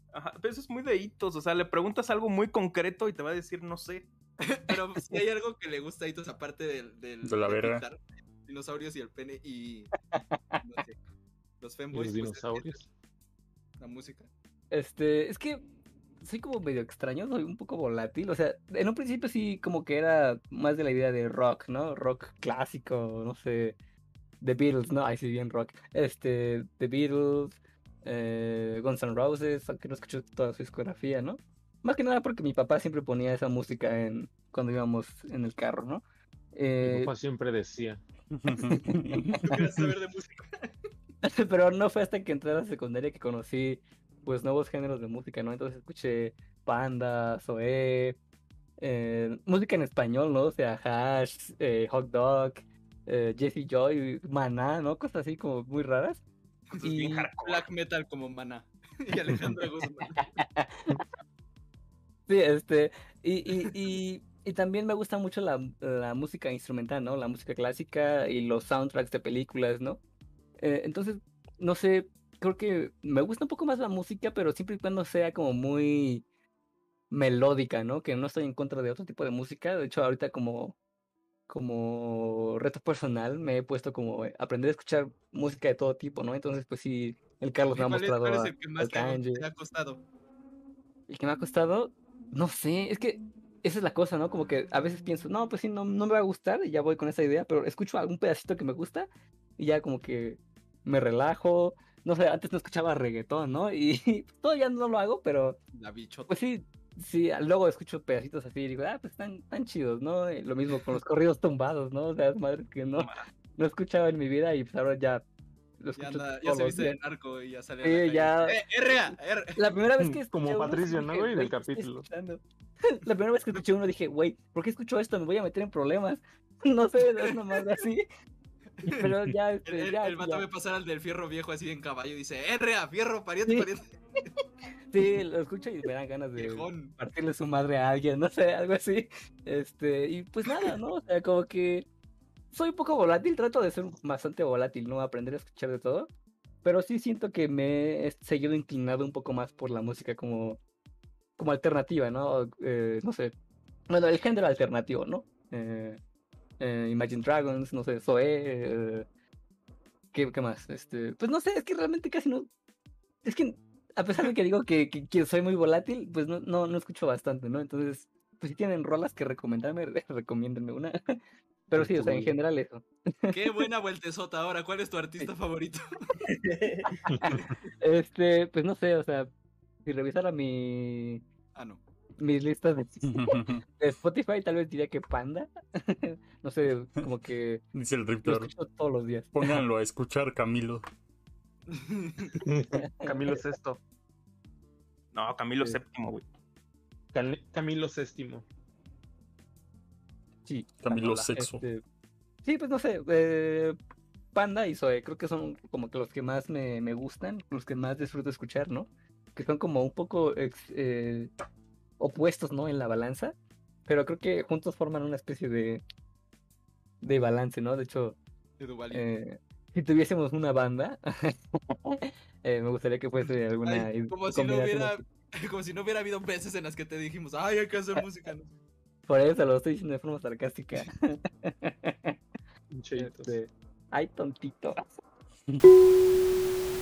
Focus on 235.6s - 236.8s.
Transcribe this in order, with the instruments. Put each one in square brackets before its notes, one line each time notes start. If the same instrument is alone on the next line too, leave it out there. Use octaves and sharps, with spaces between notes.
[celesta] F#4